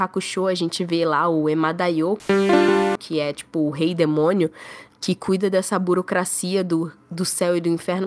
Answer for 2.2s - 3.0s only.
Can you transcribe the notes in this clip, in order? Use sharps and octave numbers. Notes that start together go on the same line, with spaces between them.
G3
D4 F4
G3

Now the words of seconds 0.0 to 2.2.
Hakusho a gente vê lá o Emadayo,